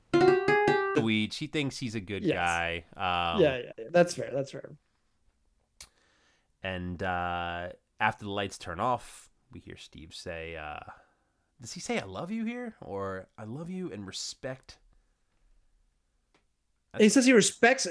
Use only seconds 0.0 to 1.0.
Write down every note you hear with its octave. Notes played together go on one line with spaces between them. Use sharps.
F4
F#4
G4
G#4
G4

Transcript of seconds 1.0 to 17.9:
he's sweet. She thinks he's a good Yes. guy. Um, Yeah, yeah, yeah, that's fair. That's fair. And uh, after the lights turn off, we hear Steve say, uh, "Does he say I love you here, or I love you and respect?" He says he respects.